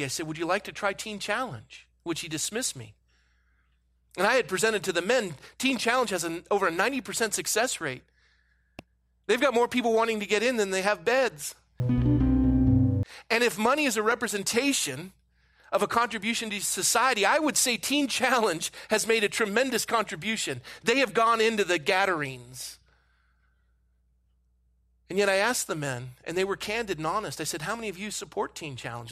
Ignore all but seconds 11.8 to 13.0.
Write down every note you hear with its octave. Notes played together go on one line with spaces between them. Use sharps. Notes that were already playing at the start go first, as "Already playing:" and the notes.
Already playing: B2
B3
B1
D4
B1 C4
B2
G2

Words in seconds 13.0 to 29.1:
And if money is a representation of a contribution to society, I would say Teen Challenge has made a tremendous contribution. They have gone into the Gadarenes. And yet I asked the men, and they were candid and honest. I said, How many of you support Teen Challenge?